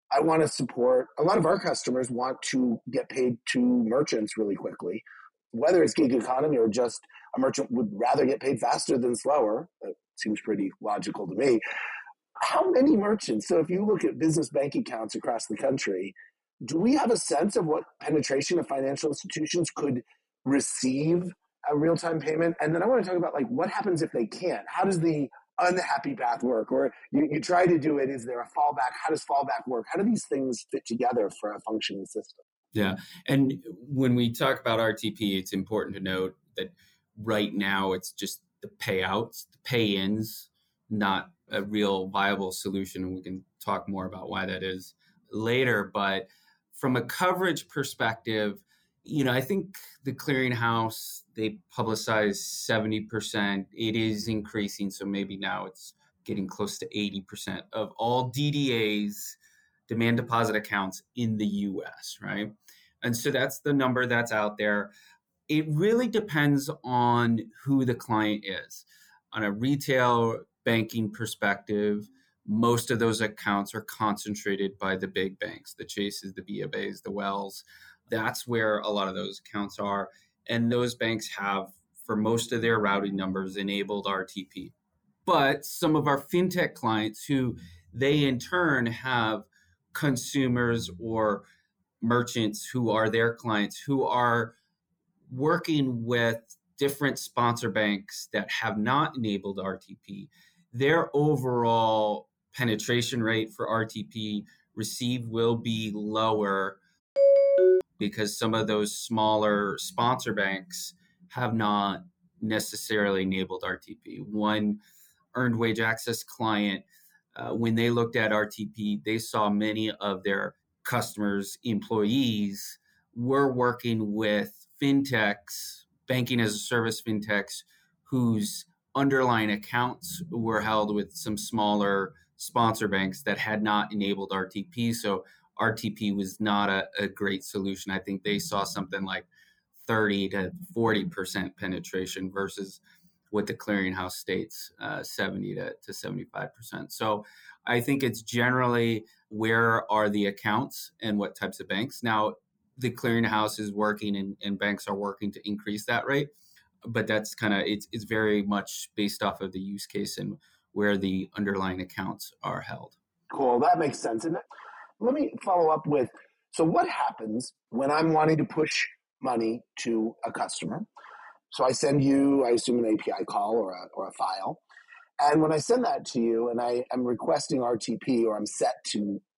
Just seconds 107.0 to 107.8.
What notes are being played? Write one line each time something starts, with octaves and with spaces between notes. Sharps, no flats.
C#5
C#5
F#4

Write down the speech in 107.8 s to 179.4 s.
because some of those smaller sponsor banks have not necessarily enabled RTP. One earned wage access client, uh, when they looked at RTP, they saw many of their customers' employees were working with fintechs, banking as a service fintechs, whose underlying accounts were held with some smaller sponsor banks that had not enabled RTP. So RTP was not a, a great solution. I think they saw something like 30 to 40% penetration versus what the clearinghouse states, uh, 70 to, to 75%. So I think it's generally where are the accounts and what types of banks. Now, the clearinghouse is working and, and banks are working to increase that rate, but that's kind of, it's, it's very much based off of the use case and where the underlying accounts are held. Cool. That makes sense. And let me follow up with so, what happens when I'm wanting to push money to a customer? So, I send you, I assume, an API call or a, or a file. And when I send that to you and I am requesting RTP or I'm set to